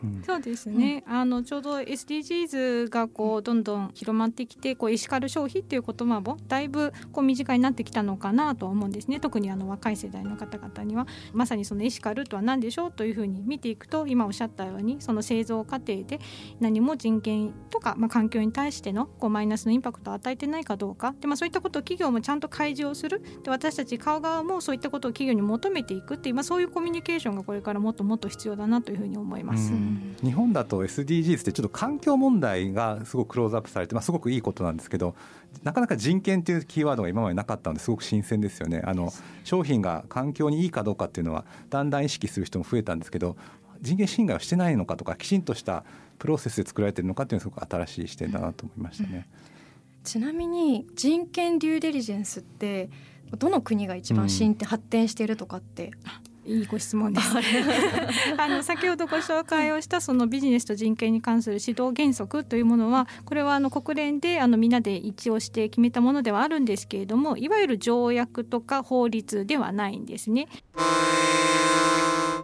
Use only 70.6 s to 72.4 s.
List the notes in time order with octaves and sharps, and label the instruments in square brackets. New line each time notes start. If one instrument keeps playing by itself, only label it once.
[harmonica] D#3 E3 C5